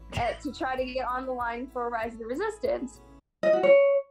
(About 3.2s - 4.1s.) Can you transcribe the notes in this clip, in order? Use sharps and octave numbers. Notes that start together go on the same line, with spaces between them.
D#5
F#4
C#5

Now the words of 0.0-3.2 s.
uh, to try to get on the line for Rise of the Resistance.